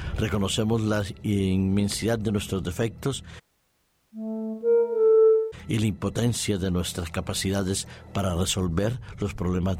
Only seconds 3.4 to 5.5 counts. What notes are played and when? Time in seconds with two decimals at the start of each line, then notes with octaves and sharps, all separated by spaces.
4.13 A3
4.62 A#4
4.92 A4